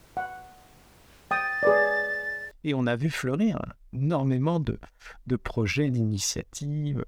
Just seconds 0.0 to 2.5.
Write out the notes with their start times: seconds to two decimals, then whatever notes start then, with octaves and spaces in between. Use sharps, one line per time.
0.17 F#5
1.31 G5 D#6 A6
1.63 G#4 B4 D5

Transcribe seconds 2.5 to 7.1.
on a vu fleurir énormément de, projets, d'initiatives.